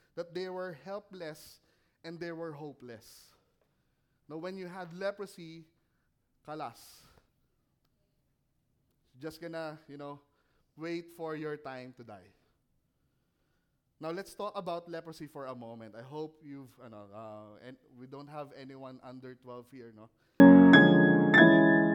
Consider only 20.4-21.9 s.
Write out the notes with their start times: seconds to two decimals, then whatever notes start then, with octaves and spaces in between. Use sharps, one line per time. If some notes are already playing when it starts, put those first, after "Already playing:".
Already playing: F#2 C#3 F#3 A#3 C#4 G#6
20.73 D3 F3 G#3 C#4 G#6
21.34 A6
21.38 E3 G#3 C#4 E4 G#6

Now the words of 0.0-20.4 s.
that they were helpless and they were hopeless. Now, when you had leprosy, kalas. Just gonna, you know, wait for your time to die. Now, let's talk about leprosy for a moment. I hope you've, uh, and we don't have anyone under 12 here, no?